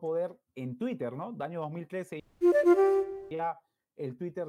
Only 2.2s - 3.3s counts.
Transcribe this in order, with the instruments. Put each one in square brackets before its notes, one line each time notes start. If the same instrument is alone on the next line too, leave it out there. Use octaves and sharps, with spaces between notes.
[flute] F4
D5
F4
G4